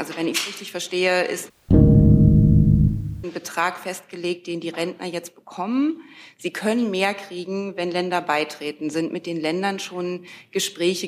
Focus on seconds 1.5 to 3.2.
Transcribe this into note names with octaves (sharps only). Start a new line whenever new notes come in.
D1 G#1 C#2 D#3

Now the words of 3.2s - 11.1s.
ein Betrag festgelegt, den die Rentner jetzt bekommen. Sie können mehr kriegen, wenn Länder beitreten. Sind mit den Ländern schon Gespräche